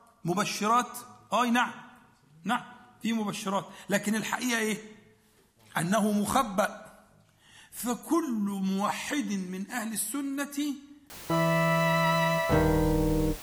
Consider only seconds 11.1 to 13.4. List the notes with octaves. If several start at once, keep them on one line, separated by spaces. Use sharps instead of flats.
E3 D5 E5 B5
D1 G2 D#3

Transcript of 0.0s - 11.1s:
مبشرات. اي نعم. نعم. في مبشرات. لكن الحقيقة إيه؟ أنه مخبأ. فكل موحد من أهل السنة